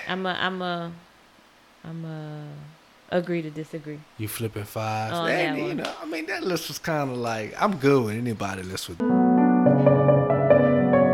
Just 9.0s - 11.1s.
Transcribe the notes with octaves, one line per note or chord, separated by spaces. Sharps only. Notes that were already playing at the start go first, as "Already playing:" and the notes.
Already playing: A3 B3
F#3
D4
C#3 D5
D5
C#3
D5
C#3
E5
B3 D5
F#3
C#5